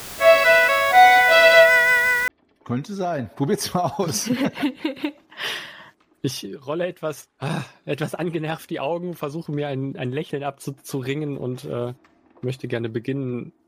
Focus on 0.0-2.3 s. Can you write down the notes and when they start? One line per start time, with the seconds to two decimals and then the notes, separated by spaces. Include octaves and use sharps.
0.21 C#5 E5
0.44 B4
0.68 C#5
0.92 B4 F#5
1.29 E5